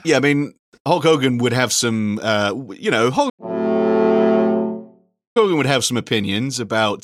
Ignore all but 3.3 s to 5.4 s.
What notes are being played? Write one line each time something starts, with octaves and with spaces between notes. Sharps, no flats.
A2 C3 F#3 A3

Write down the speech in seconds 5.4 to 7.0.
Hogan would have some opinions about